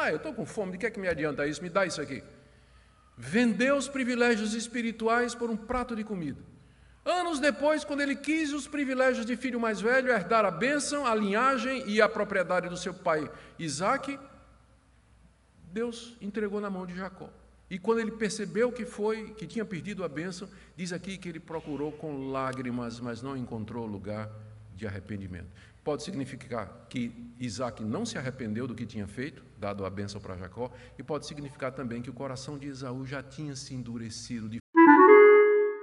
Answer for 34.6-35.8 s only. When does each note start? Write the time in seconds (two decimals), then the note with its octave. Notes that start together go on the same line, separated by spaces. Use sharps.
34.76 E4
34.87 D4
34.97 F#4
35.08 G#4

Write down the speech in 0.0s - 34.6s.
Ah, eu estou com fome, de que é que me adianta isso? Me dá isso aqui. Vendeu os privilégios espirituais por um prato de comida. Anos depois, quando ele quis os privilégios de filho mais velho, herdar a bênção, a linhagem e a propriedade do seu pai Isaac, Deus entregou na mão de Jacó. E quando ele percebeu que foi, que tinha perdido a bênção, diz aqui que ele procurou com lágrimas, mas não encontrou lugar de arrependimento. Pode significar que Isaac não se arrependeu do que tinha feito, dado a bênção para Jacó, e pode significar também que o coração de Esaú já tinha se endurecido, de